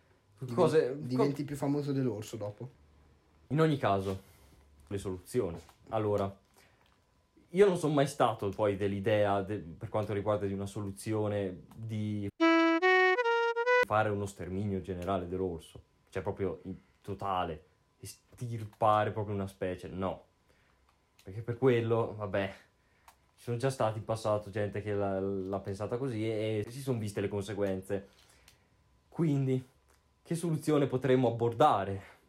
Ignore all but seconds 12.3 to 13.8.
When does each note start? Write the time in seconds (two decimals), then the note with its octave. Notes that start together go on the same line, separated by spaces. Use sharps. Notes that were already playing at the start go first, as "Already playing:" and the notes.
12.40 E4
12.81 F#4
13.16 B4
13.23 A#4
13.55 A#4
13.65 B4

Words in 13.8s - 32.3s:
fare uno sterminio generale dell'orso. Cioè proprio in totale, estirpare proprio una specie. No. Perché per quello, vabbè, ci sono già stati in passato gente che l'ha, l'ha pensata così e, si sono viste le conseguenze. Quindi, che soluzione potremmo abbordare